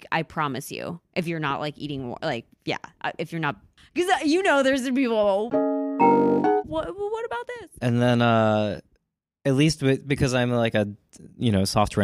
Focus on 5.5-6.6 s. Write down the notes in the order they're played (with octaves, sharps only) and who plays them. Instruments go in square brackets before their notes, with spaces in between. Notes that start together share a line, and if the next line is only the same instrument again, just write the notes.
[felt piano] C#4 A4 D#5
[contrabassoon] G1 [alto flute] A#4 [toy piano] B4 G5 A#5
[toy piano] D#4 [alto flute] G#4 [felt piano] F#5